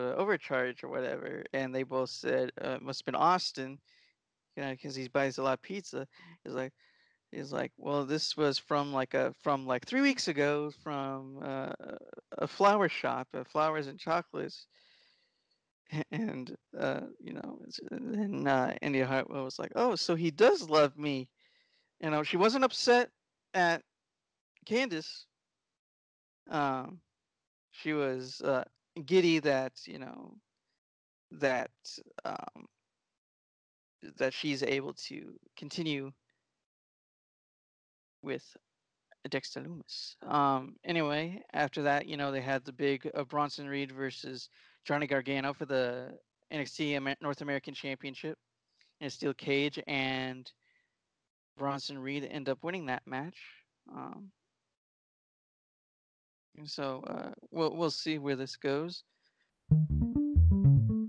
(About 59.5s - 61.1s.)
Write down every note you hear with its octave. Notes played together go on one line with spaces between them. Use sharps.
D#3
D2
A#3
D4
E2
G3
C#3
A2
A3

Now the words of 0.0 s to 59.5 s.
an overcharge or whatever." And they both said, uh, "Must have been Austin, you know, because he buys a lot of pizza." He's like, "He's like, well, this was from like a from like three weeks ago from uh, a flower shop, uh, flowers and chocolates." and uh, you know, then uh, Indi Hartwell was like, "Oh, so he does love me." You know, she wasn't upset at Candice. Um, she was uh, giddy that you know that um, that she's able to continue with Dexter Lumis. Um, anyway, after that, you know, they had the big uh, Bronson Reed versus Johnny Gargano for the NXT North American Championship in a steel cage, and Bronson Reed end up winning that match. Um, so uh, we'll we'll see where this goes.